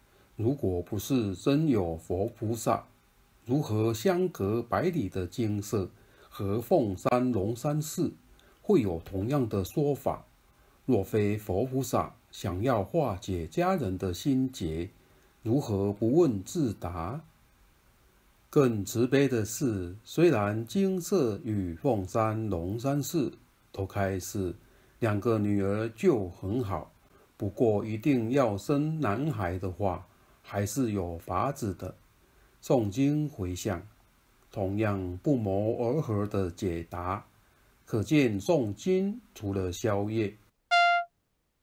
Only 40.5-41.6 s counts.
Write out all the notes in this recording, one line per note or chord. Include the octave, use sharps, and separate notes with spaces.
F5